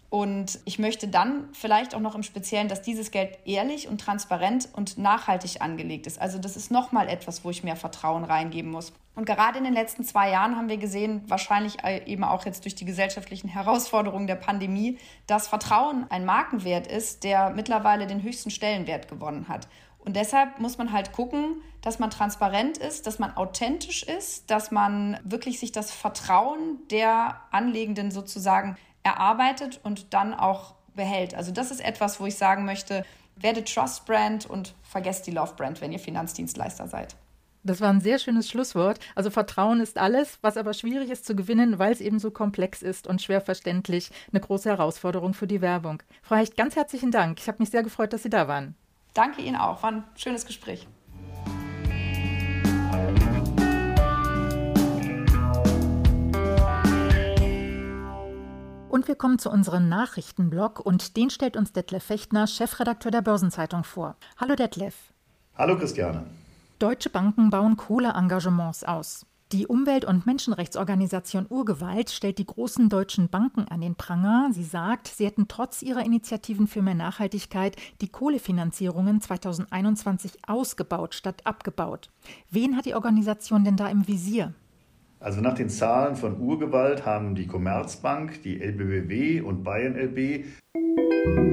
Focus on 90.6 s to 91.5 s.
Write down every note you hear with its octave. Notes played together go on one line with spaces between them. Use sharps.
E4
C#4 E4 F4 B4
G4 B4 G6 C7 D#7
D#2 D3 F3
D#3 F#3 B3 D#4 E4 F#4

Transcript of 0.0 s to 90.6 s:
Und ich möchte dann vielleicht auch noch im Speziellen, dass dieses Geld ehrlich und transparent und nachhaltig angelegt ist. Also das ist nochmal etwas, wo ich mehr Vertrauen reingeben muss. Und gerade in den letzten zwei Jahren haben wir gesehen, wahrscheinlich eben auch jetzt durch die gesellschaftlichen Herausforderungen der Pandemie, dass Vertrauen ein Markenwert ist, der mittlerweile den höchsten Stellenwert gewonnen hat. Und deshalb muss man halt gucken, dass man transparent ist, dass man authentisch ist, dass man wirklich sich das Vertrauen der Anlegenden sozusagen erarbeitet und dann auch behält. Also das ist etwas, wo ich sagen möchte, Werdet Trust Brand und vergesst die Love Brand, wenn ihr Finanzdienstleister seid. Das war ein sehr schönes Schlusswort. Also Vertrauen ist alles, was aber schwierig ist zu gewinnen, weil es eben so komplex ist und schwer verständlich. Eine große Herausforderung für die Werbung. Frau Hecht, ganz herzlichen Dank. Ich habe mich sehr gefreut, dass Sie da waren. Danke Ihnen auch. War ein schönes Gespräch. Und wir kommen zu unserem Nachrichtenblog und den stellt uns Detlef Fechtner, Chefredakteur der Börsenzeitung vor. Hallo Detlef. Hallo Christiane. Deutsche Banken bauen Kohleengagements aus. Die Umwelt- und Menschenrechtsorganisation Urgewalt stellt die großen deutschen Banken an den Pranger. Sie sagt, sie hätten trotz ihrer Initiativen für mehr Nachhaltigkeit die Kohlefinanzierungen 2021 ausgebaut statt abgebaut. Wen hat die Organisation denn da im Visier? Also nach den Zahlen von Urgewalt haben die Commerzbank, die LBBW und Bayern LB